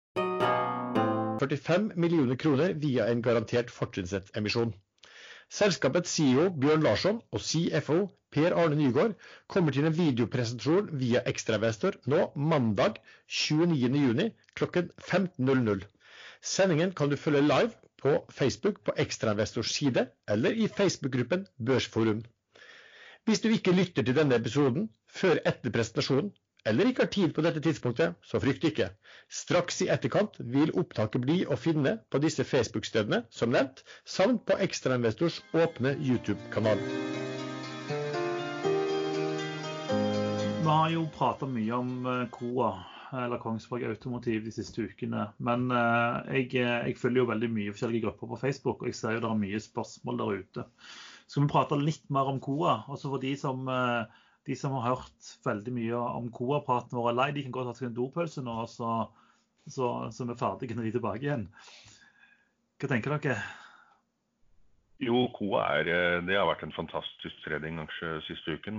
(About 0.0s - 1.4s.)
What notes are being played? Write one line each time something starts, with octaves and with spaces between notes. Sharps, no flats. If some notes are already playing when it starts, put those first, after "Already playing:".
F#3 D#5
B2 A#3 B3 C#4
A2 C4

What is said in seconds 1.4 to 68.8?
45 millioner kroner via en garantert fortrinnsrettemisjon. Selskapets CEO Bjørn Larsson og CFO Per Arne Nygaard kommer til en videopresentasjon via Ekstrainvestor nå mandag 29.6 kl. 15.00. Sendingen kan du følge live på Facebook på Ekstrainvestors side eller i Facebook-gruppen Børsforum. Hvis du ikke lytter til denne episoden før etter presentasjonen, eller ikke har tid på dette tidspunktet, så frykt ikke. Straks i etterkant vil opptaket bli å finne på disse Facebook-stedene som nevnt, samt på Ekstrainvestors åpne YouTube-kanal. Vi har jo prata mye om KOA, eh, eller Kongsberg Automotiv, de siste ukene. Men eh, jeg, jeg, følger jo veldig mye forskjellige grupper på Facebook, og jeg ser jo det er mye spørsmål der ute. Så Skal vi prate litt mer om KOA? Også for de som eh, de som har hørt veldig mye om KOA-praten vår er lei, de kan godt ha seg en dopause nå, så, så, så er vi ferdige når de er tilbake igjen. Hva tenker dere? Jo, KOA er, eh, det har vært en fantastisk tradingaksje siste uken.